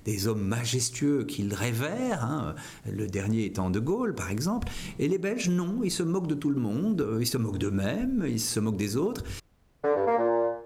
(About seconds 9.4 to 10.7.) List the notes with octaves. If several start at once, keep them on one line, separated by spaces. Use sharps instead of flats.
D3
G2
A#3
A#2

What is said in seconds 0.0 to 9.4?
hommes majestueux qu'ils révèrent, hein, le dernier étant De Gaulle par exemple, et les Belges non, ils se moquent de tout le monde, ils se moquent d'eux-mêmes, ils se moquent des autres,